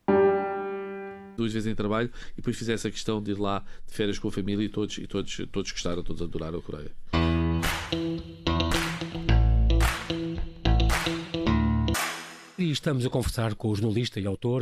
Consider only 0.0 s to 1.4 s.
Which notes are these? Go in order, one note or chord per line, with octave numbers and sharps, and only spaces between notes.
G3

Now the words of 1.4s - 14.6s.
duas vezes em trabalho e depois fiz essa questão de ir lá de férias com a família e todos, e todos, todos gostaram, todos adoraram a Coreia. Estamos a conversar com o jornalista e autor